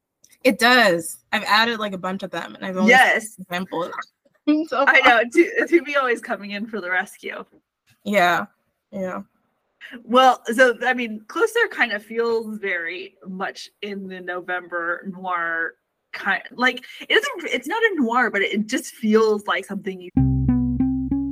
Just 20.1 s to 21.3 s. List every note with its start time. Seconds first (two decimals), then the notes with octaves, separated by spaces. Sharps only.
20.17 C2 C3 C4
20.48 B3
20.80 C4
21.11 C#4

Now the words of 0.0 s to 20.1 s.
It does. I've added like a bunch of them, and I've only yes examples. so I know. Tubi always coming in for the rescue. Yeah. Yeah. Well, so I mean, Closer kind of feels very much in the November noir kind like it isn't it's not a noir, but it just feels like something you